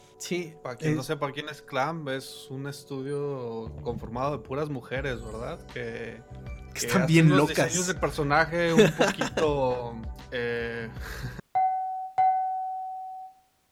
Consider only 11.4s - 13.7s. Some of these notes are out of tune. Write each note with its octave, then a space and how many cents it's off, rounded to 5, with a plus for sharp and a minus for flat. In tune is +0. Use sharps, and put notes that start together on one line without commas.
F#5 +30
F#5 +30